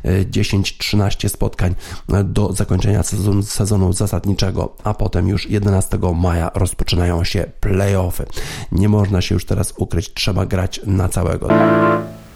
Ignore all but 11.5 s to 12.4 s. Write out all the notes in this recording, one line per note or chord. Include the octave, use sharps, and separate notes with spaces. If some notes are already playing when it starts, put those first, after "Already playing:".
Already playing: A2 E3 A3 D4 E4 F4
E4
F4
F4